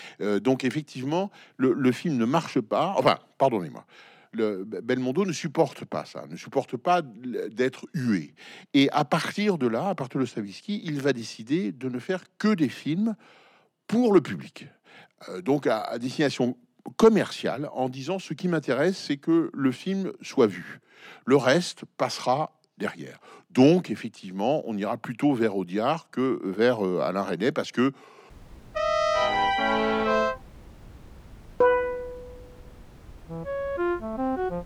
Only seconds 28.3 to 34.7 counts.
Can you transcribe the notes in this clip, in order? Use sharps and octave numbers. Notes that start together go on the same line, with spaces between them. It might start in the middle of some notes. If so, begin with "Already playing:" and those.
D#5 E5
G#2 B2 G5 B5
A2 E3 A3 C#4
C5 E5
B4
E3
C#5
F4
A3
C4
F#4
F3